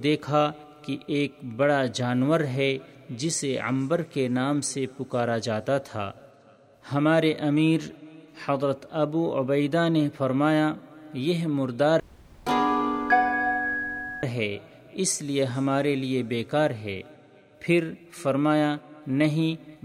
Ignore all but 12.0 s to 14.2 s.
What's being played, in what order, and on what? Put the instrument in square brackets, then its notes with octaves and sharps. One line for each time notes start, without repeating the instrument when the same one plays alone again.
[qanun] B3 D4 G#4 [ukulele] A#4 B5
[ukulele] B4 F#5 [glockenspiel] G#6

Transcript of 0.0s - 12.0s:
دیکھا کہ ایک بڑا جانور ہے جسے عمبر کے نام سے پکارا جاتا تھا۔ ہمارے امیر حضرت ابو عبیدہ نے فرمایا، یہ مردار